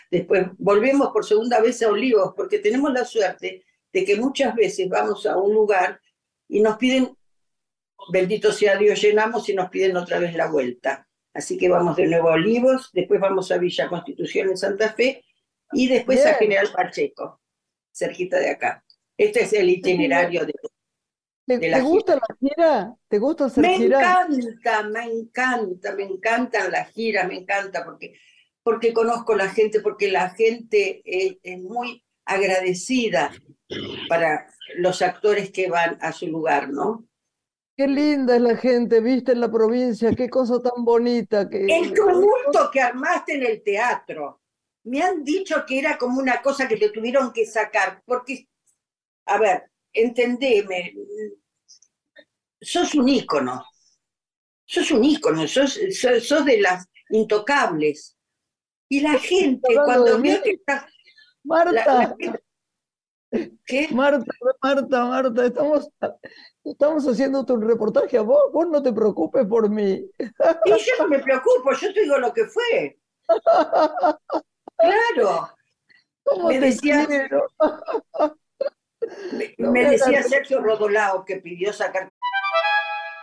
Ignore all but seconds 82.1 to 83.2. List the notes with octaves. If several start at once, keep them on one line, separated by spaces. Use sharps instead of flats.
B5
G5
D6
E5
G#5